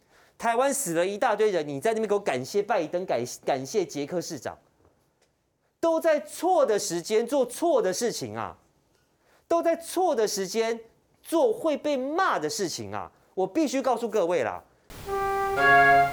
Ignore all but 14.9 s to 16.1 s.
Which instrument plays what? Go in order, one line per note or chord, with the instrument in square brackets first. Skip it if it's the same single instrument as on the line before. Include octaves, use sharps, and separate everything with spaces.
[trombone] G4
[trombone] C#3 [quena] C#5 [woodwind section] F5